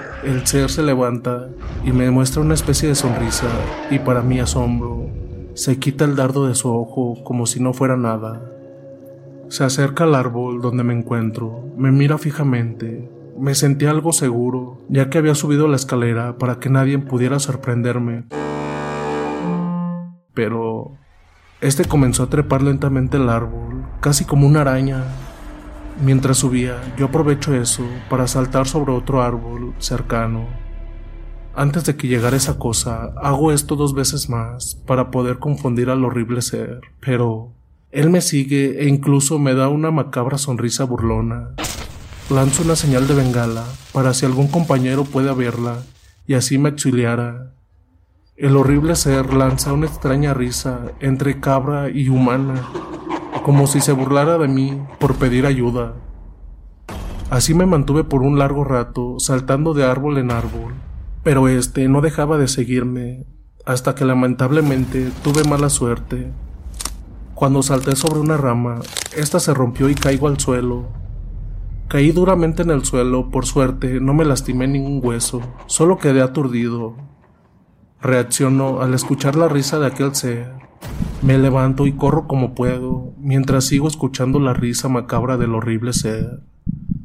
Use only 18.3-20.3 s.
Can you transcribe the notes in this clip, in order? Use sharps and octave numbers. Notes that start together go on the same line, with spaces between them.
D2 D3 B3
F3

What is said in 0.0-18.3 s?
el ser se levanta y me muestra una especie de sonrisa y para mi asombro, se quita el dardo de su ojo como si no fuera nada. Se acerca al árbol donde me encuentro, me mira fijamente. Me sentí algo seguro, ya que había subido la escalera para que nadie pudiera sorprenderme,